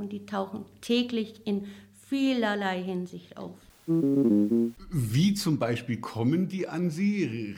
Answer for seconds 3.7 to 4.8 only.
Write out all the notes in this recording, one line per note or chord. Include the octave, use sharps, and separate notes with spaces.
E3
C#3
C#3
A#2
G#2
A#2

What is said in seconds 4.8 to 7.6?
Wie zum Beispiel kommen die an Sie?